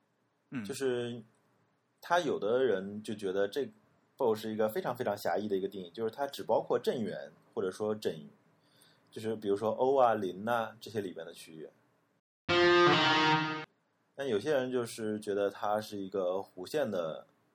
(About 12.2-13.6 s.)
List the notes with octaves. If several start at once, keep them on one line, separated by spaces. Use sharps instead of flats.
F3
D3
D#3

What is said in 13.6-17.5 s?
但有些人就是觉得它是一个弧线的